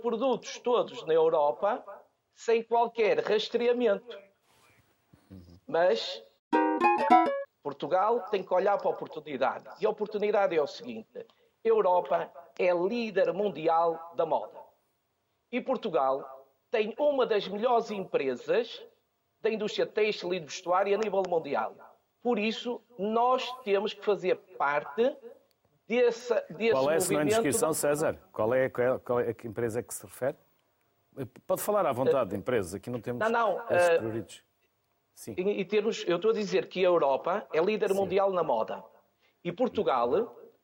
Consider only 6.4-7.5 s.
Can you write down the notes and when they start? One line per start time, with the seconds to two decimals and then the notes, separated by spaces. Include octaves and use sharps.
6.53 D#4 G4 B4 C5
6.80 F4 G#5
6.98 C#5 D#5 A5
7.10 E4 F5 F#5 B5
7.26 C#5